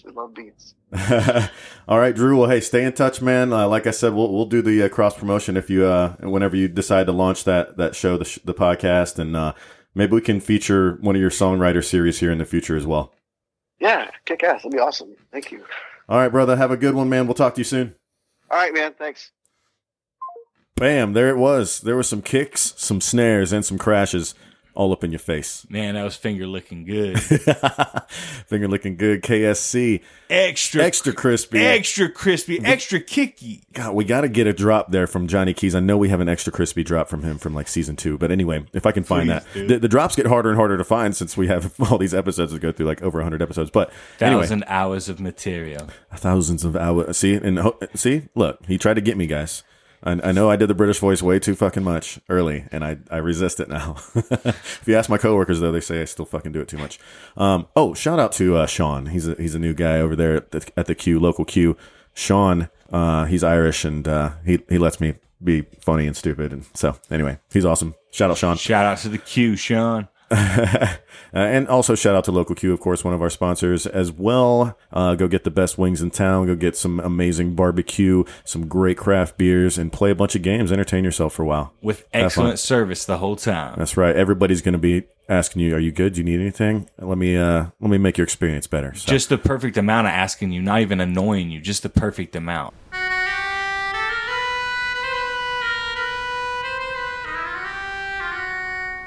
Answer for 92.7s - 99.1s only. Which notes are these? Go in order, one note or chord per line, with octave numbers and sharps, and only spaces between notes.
F#4
F#4
G4
A4
A#4
B4
B4
C5
B4
A#4
B4
C5
C5
B4
D#4
E4
F4
F#4
G4
F4
F#4